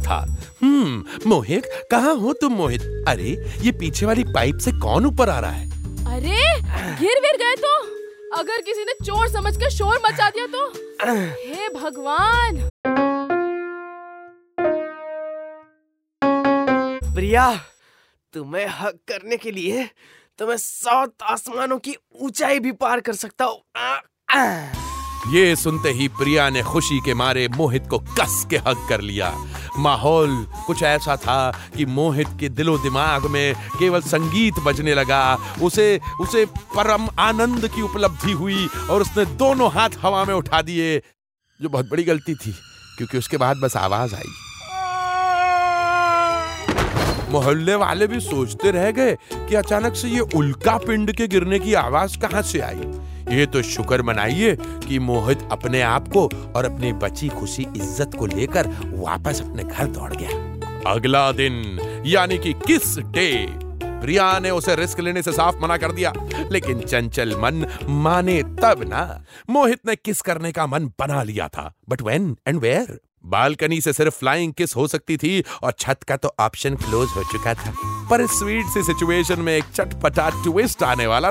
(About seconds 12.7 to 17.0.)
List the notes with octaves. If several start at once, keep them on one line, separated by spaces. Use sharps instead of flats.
C4
C#4
F4
F4
D#4
C#4
C#4
C4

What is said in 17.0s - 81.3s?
प्रिया तुम्हें हक करने के लिए तो मैं सात आसमानों की ऊंचाई भी पार कर सकता हूँ। ये सुनते ही प्रिया ने खुशी के मारे मोहित को कस के हक कर लिया। माहौल कुछ ऐसा था कि मोहित के दिलो दिमाग में केवल संगीत बजने लगा। उसे उसे परम आनंद की उपलब्धि हुई और उसने दोनों हाथ हवा में उठा दिए। जो बहुत बड़ी गलती थी, क्योंकि उसके बाद बस आवाज़ आई। मोहल्ले वाले भी सोचते रह गए कि अचानक से ये उल्का पिंड के गिरने की आवाज़ कहाँ से आई। ये तो शुक्र मनाइए कि मोहित अपने आप को और अपनी बची खुशी इज़्ज़त को लेकर वापस अपने घर दौड़ गया। अगला दिन, यानी कि किस डे? प्रिया ने उसे रिस्क लेने से साफ़ मना कर दिया, लेकिन चंचल मन माने तब ना, मोहित ने किस करने का मन बना लिया था। But when and where balcony से सिर्फ़ फ्लाइंग किस हो सकती थी और छत का तो ऑप्शन क्लोज हो चुका था। पर इस स्वीट सी सिचुएशन में एक चटपटा ट्विस्ट आने वाला